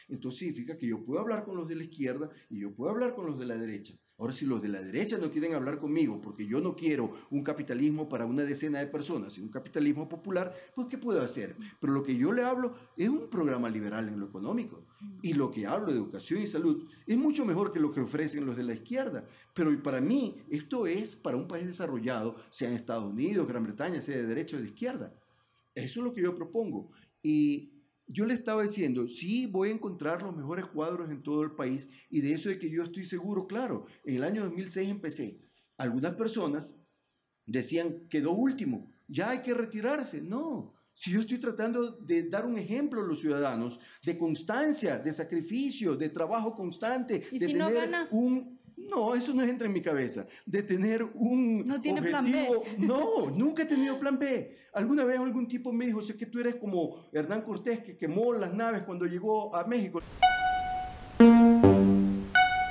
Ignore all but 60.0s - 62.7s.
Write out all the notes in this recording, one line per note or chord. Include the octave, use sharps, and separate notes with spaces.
F#5
A#3
G2
F#5